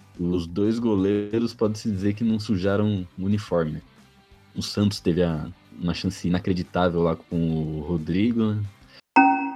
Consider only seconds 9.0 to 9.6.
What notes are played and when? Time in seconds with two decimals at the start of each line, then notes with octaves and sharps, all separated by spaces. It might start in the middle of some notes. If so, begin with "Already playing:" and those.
9.16 C#4 A#5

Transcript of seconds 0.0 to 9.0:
Os dois goleiros pode-se dizer que não sujaram o uniforme, né? O Santos teve a, uma chance inacreditável lá com o Rodrigo, né?